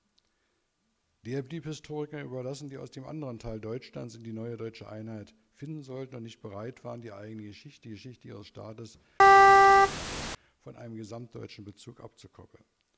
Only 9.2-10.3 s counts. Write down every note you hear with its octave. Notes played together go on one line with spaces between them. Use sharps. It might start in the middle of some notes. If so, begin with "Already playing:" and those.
Already playing: G4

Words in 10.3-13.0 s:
von einem gesamtdeutschen Bezug abzukoppeln